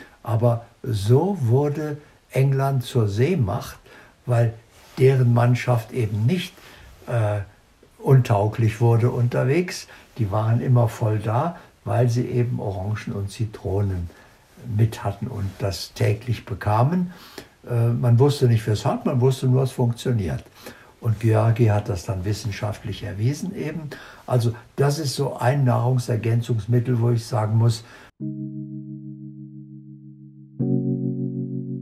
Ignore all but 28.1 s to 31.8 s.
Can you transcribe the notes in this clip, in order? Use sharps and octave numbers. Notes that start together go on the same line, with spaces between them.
C#3 G#3 D#4
C3 F#3 A#3 C#4 F#4